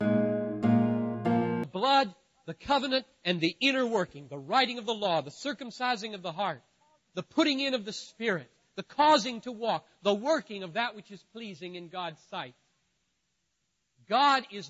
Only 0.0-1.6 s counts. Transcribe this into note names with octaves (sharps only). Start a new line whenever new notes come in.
A#2 G#3 D#4
A#2 G#3 F4
A#2 F3 A#3 F4